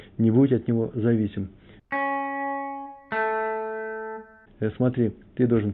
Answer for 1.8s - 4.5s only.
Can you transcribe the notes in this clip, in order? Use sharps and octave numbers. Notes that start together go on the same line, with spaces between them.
C#4
A3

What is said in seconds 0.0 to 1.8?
не будь от него зависим.